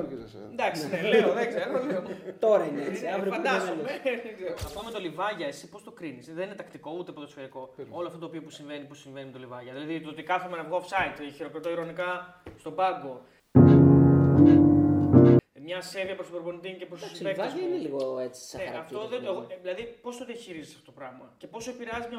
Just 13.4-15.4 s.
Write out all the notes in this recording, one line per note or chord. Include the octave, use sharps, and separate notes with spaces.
F#1 E2 C#3 F3
G1 G2 E3
C3 F3 A#3 D4 F4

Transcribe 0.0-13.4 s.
μην οργίζεσαι. Εντάξει, ναι, λέω, δεν ξέρω. λέω. Τώρα είναι έτσι. Ε, Αύριο που Φαντάζομαι. δεν είναι. Δεν ξέρω. Αυτό με το Λιβάγια, εσύ πώς το κρίνεις; Δεν είναι τακτικό ούτε ποδοσφαιρικό. Όλο αυτό το οποίο που συμβαίνει, που συμβαίνει με το Λιβάγια. Δηλαδή το ότι κάθομαι να βγω offside, χειροκροτώ ηρωνικά στον πάγκο,